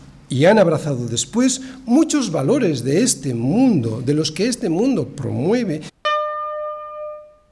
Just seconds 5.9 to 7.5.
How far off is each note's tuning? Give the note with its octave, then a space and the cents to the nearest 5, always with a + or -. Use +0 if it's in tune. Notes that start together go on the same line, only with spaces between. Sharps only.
D5 +45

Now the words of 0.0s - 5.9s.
y han abrazado después muchos valores de este mundo, de los que este mundo promueve